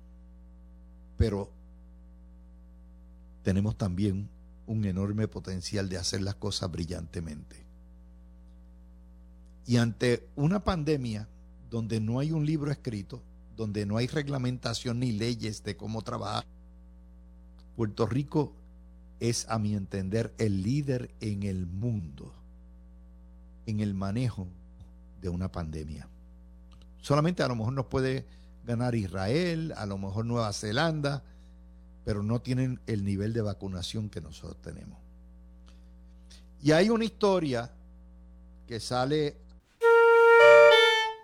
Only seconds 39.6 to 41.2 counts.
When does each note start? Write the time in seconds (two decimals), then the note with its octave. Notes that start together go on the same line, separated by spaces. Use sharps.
39.81 A#4
40.40 D5
40.71 A4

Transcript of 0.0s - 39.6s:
Pero tenemos también un enorme potencial de hacer las cosas brillantemente. Y ante una pandemia donde no hay un libro escrito, donde no hay reglamentación ni leyes de cómo trabajar, Puerto Rico es, a mi entender, el líder en el mundo en el manejo de una pandemia. Solamente a lo mejor nos puede ganar Israel, a lo mejor Nueva Zelanda, pero no tienen el nivel de vacunación que nosotros tenemos. Y hay una historia que sale